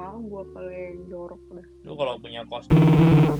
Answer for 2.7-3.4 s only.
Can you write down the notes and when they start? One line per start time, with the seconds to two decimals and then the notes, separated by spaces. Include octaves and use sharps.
2.71 D3 E3
2.99 E3
3.12 D3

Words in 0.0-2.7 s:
mau gue paling jorok udah lu kalau punya kos